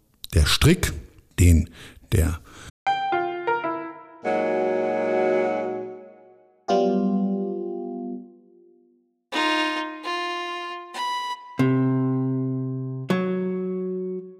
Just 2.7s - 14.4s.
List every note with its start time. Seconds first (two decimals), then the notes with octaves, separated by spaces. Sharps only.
2.87 G5
3.12 F4
3.47 A#4
3.64 E4
4.25 A#2 F#3 G#3 D#4 F#4
6.68 F#3 G3 B3 F4 G4
9.32 D#4 F4
10.04 F4
10.94 B5
11.59 C3
13.10 F#3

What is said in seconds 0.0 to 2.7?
der Strick, den der